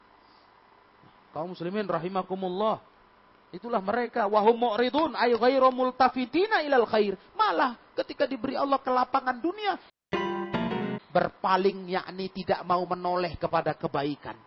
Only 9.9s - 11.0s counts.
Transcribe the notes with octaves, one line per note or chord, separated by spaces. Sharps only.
G3 F4 G4 B5
B1 F3 G3 A#3 E4 A5
C3 F#3 G#3 A3 F#4 A#4
C3 F#3 G#3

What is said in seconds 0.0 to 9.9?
Kaum muslimin rahimakumullah. Itulah mereka wahum mu'ridun ay ghairu multafitina ilal khair. Malah ketika diberi Allah kelapangan dunia